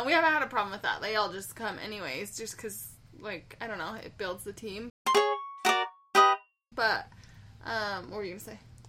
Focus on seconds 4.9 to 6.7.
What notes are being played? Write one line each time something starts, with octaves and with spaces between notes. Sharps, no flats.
C6
G#4 C#5 C#6
F#4 A#4 D5
G4 B4 D#5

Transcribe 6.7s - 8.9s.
But um, what were you gonna say?